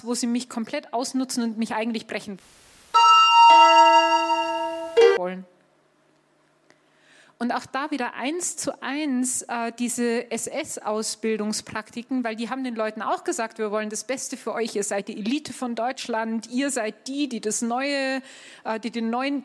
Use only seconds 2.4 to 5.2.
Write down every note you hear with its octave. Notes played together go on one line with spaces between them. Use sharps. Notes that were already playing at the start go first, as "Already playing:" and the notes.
A#5 E6
E4
G4 A#4